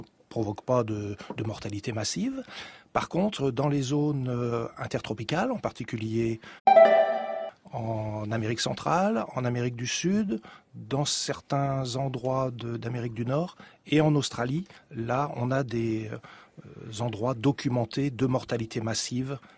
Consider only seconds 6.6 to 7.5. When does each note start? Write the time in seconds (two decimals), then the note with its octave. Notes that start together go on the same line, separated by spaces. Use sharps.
6.67 G5
6.76 E5
6.85 D5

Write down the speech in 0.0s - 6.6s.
provoque pas de, mortalité massive. Par contre, dans les zones euh, intertropicales, en particulier